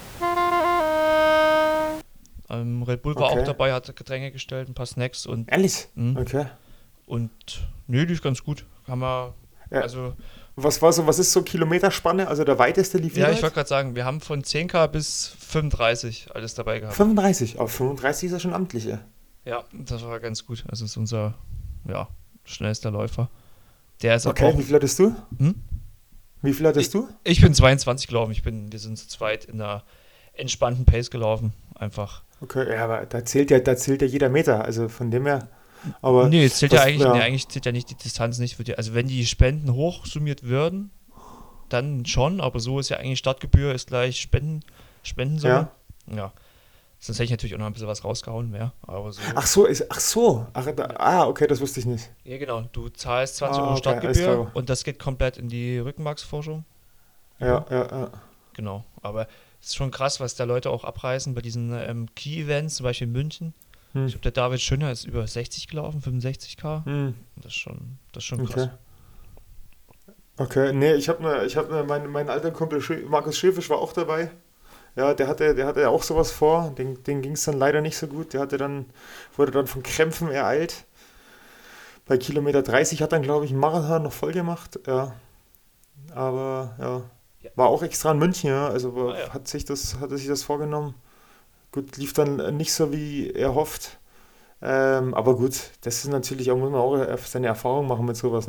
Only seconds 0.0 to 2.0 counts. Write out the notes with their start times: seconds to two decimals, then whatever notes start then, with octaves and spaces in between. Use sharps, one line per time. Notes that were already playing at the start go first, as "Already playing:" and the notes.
0.21 F4
0.36 F4
0.51 F4
0.60 D#4
0.64 F4
0.80 D#4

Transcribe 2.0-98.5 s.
Ähm, Red Bull war okay. auch dabei, hat Getränke gestellt, ein paar Snacks und. Ehrlich? Mh. Okay. Und nö, lief ganz gut. Haben wir ja. Also, was war so, was ist so Kilometerspanne? Also der weiteste lief Ja, ich wollte gerade sagen, wir haben von 10k bis 35 alles dabei gehabt. 35? Auf 35 ist ja schon amtliche. Ja, das war ganz gut. Also ist unser ja, schnellster Läufer. Der ist okay, wie viel hattest du? Hm? Wie viel hattest ich, du? Ich bin 22 gelaufen. Ich bin, wir sind zu zweit in einer entspannten Pace gelaufen. Einfach. Okay, ja, aber da zählt ja, da zählt ja jeder Meter. Also von dem her. Aber nee, es zählt das, ja eigentlich, ja. Nee, eigentlich zählt ja nicht die Distanz nicht. Die, also wenn die Spenden hochsummiert würden, dann schon, aber so ist ja eigentlich Startgebühr ist gleich Spenden, Spendensumme. Ja. ja. Sonst hätte ich natürlich auch noch ein bisschen was rausgehauen mehr. Aber so. Ach so, ist, ach so. Ach, da, ah, okay, das wusste ich nicht. Ja, genau. Du zahlst 20 ah, Euro okay, Startgebühr und das geht komplett in die Rückenmarksforschung. Ja, ja, ja. Genau. Aber es ist schon krass, was da Leute auch abreißen bei diesen ähm, Key-Events, zum Beispiel in München. Hm. Ich glaube, der David Schöner ist über 60 gelaufen, 65k. Hm. Das, ist schon, das ist schon krass. Okay, okay. nee, ich habe ne, hab ne, mein, mein alter Kumpel Markus Schäfisch war auch dabei. Ja, der hatte, der hatte auch sowas vor. Den, den ging es dann leider nicht so gut. Der hatte dann, wurde dann von Krämpfen ereilt. Bei Kilometer 30 hat dann, glaube ich, Marathon noch voll gemacht. Ja. Aber ja. ja. War auch extra in München, ja. Also ah, ja. hat sich das, hatte sich das vorgenommen. Gut, lief dann nicht so, wie er hofft. Ähm, aber gut, das ist natürlich auch, muss man auch seine Erfahrung machen mit sowas.